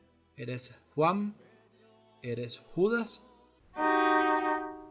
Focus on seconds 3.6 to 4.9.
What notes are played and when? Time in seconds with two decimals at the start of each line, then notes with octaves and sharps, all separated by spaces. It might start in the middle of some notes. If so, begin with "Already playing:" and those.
3.77 D#4 F#4 G4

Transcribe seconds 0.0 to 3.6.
¿Eres Juan? ¿Eres Judas?